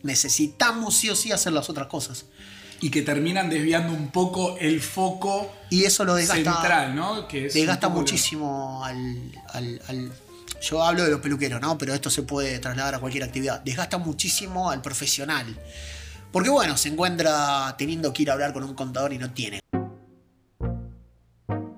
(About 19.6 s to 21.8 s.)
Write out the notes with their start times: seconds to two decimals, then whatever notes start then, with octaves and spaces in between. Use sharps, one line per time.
19.73 G#2 F3 C4 F#4
20.61 A#1 A#2 F3
21.49 G#2 F#3 A#3 D#4